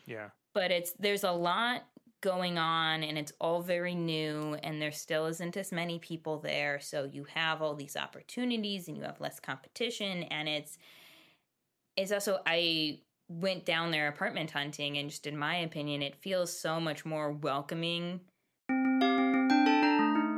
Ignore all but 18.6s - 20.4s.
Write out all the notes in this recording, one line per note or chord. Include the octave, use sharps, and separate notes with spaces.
C4
C4
G4 F5
C4
C4
D4 G5
A4 A5
D4 A#5
A3
D#4